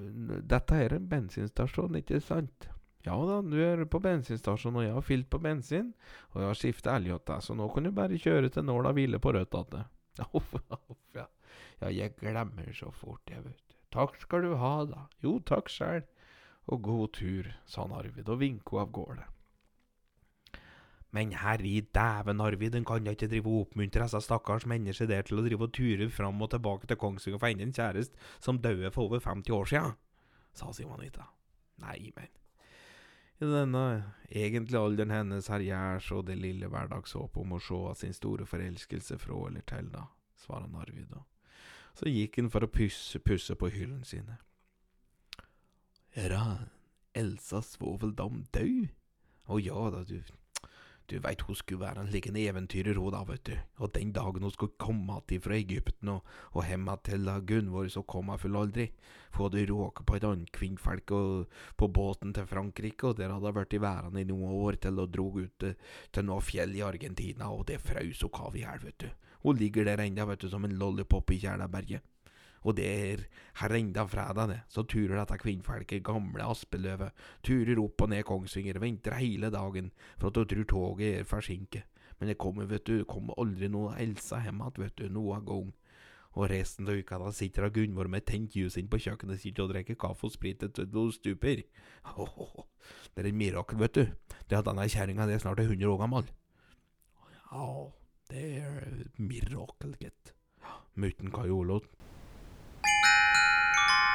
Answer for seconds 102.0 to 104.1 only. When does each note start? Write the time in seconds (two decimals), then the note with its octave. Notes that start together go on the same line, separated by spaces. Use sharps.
102.84 G#5 A6 C7 D7 F#7
103.03 E6 F#6 G6 A6 A#6 D#7
103.35 F6 F#6 D#7
103.74 D6 C#7
103.88 C6 A6